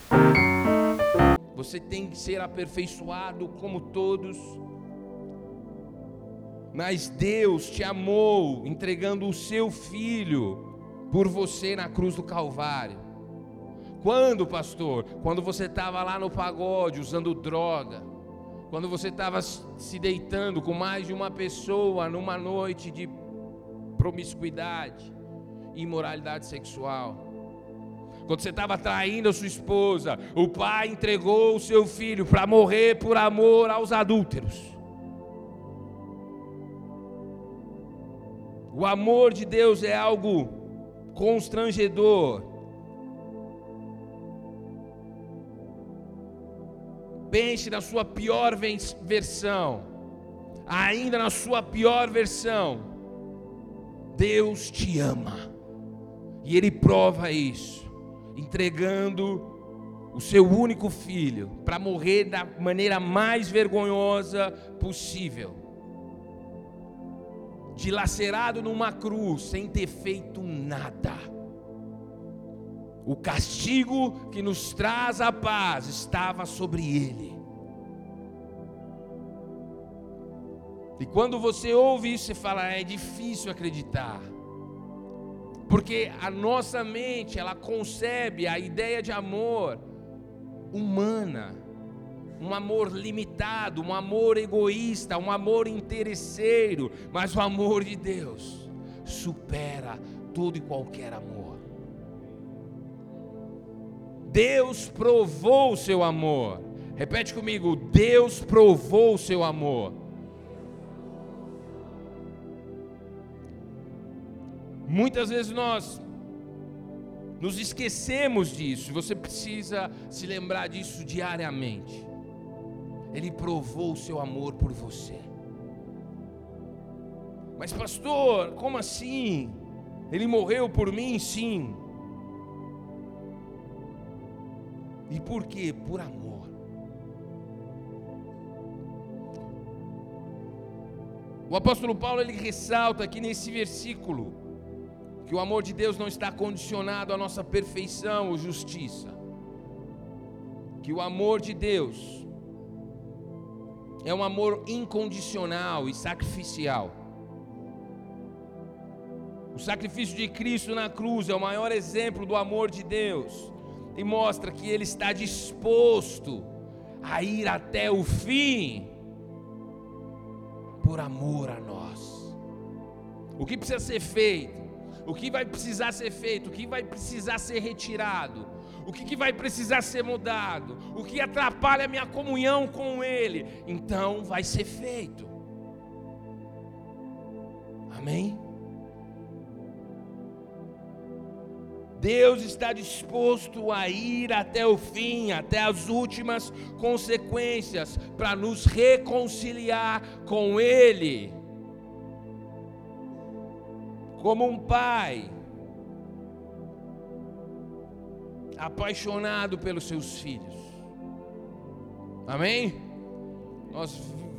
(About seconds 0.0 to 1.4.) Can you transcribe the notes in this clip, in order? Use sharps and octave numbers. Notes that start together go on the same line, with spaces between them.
C3 D#3 A#3
F#2 C7 C#7
A3 D#4
D5
C#2 F3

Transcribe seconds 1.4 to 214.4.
você tem que ser aperfeiçoado como todos. Mas Deus te amou, entregando o seu filho por você na cruz do Calvário. Quando, pastor? Quando você estava lá no pagode usando droga. Quando você estava se deitando com mais de uma pessoa numa noite de promiscuidade, imoralidade sexual quando você estava traindo a sua esposa, o pai entregou o seu filho para morrer por amor aos adúlteros. O amor de Deus é algo constrangedor. Pense na sua pior versão, ainda na sua pior versão, Deus te ama, e Ele prova isso entregando o seu único filho para morrer da maneira mais vergonhosa possível, dilacerado numa cruz, sem ter feito nada. O castigo que nos traz a paz estava sobre ele. E quando você ouve isso, você fala: é difícil acreditar. Porque a nossa mente, ela concebe a ideia de amor humana, um amor limitado, um amor egoísta, um amor interesseiro, mas o amor de Deus supera todo e qualquer amor. Deus provou o seu amor. Repete comigo: Deus provou o seu amor. Muitas vezes nós nos esquecemos disso, você precisa se lembrar disso diariamente. Ele provou o seu amor por você. Mas, pastor, como assim? Ele morreu por mim, sim. E por quê? Por amor. O apóstolo Paulo ele ressalta aqui nesse versículo que o amor de Deus não está condicionado à nossa perfeição ou justiça, que o amor de Deus é um amor incondicional e sacrificial. O sacrifício de Cristo na cruz é o maior exemplo do amor de Deus e mostra que Ele está disposto a ir até o fim por amor a nós. O que precisa ser feito? O que vai precisar ser feito, o que vai precisar ser retirado, o que, vai precisar ser mudado, o que atrapalha a minha comunhão com Ele, então vai ser feito. Amém? Deus está disposto a ir até o fim, até as últimas consequências, para nos reconciliar com Ele como um pai apaixonado pelos seus filhos. Amém? Nós,